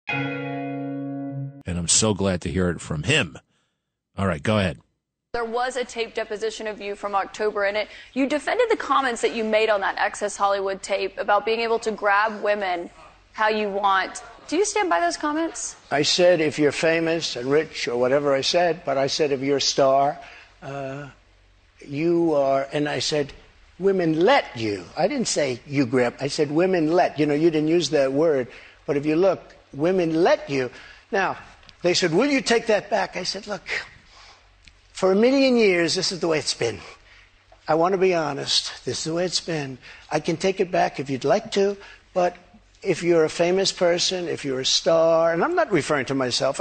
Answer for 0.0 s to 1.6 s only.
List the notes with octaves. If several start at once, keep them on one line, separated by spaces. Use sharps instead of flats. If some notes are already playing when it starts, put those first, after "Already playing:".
C#3 A#4 B4 F5 G#5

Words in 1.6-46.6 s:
And I'm so glad to hear it from him. All right, go ahead. There was a tape deposition of you from October in it. You defended the comments that you made on that Access Hollywood tape about being able to grab women how you want. Do you stand by those comments? I said if you're famous and rich or whatever I said, but I said if you're a star, uh, you are, and I said women let you. I didn't say you grab. I said women let. You know, you didn't use that word, but if you look, women let you. Now, they said, will you take that back? I said, look, for a million years, this is the way it's been. I want to be honest. This is the way it's been. I can take it back if you'd like to, but if you're a famous person, if you're a star, and I'm not referring to myself,